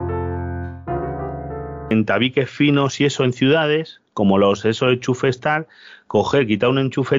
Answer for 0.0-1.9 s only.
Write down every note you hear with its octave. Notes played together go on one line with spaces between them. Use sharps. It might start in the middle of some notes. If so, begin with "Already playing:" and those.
Already playing: F2 C3 F3
A4
D2 C#3 E3 F4
F#4
G4
A4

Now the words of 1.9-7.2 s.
en tabiques finos y eso en ciudades como los esos enchufes tal coger quitar un enchufe